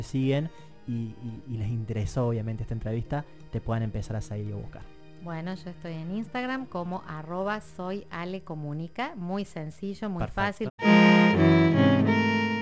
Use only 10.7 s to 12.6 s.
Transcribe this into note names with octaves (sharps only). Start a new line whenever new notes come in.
F3 G#3 A#4
F#2 E3 E4
G#2 C3 C#4
A3 A#4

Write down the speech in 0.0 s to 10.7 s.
siguen y, les interesó obviamente esta entrevista, te puedan empezar a seguir y buscar. Bueno, yo estoy en Instagram como arroba soy Ale Comunica, muy sencillo, muy fácil